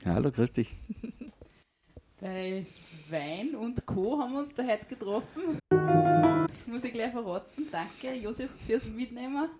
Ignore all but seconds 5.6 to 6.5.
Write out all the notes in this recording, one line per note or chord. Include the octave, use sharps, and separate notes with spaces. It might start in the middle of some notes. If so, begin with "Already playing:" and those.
D#3 F#4
F4
D#3
F4
D#3
E4